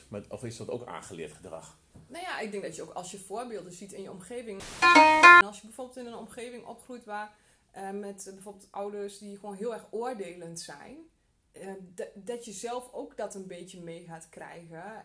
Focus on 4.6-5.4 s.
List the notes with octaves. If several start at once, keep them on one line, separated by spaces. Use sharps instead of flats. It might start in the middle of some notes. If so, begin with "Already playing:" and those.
F4
D#4
F4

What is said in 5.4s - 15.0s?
En als je bijvoorbeeld in een omgeving opgroeit waar eh, met eh, bijvoorbeeld ouders die gewoon heel erg oordelend zijn. eh, dat- dat je zelf ook dat een beetje mee gaat krijgen.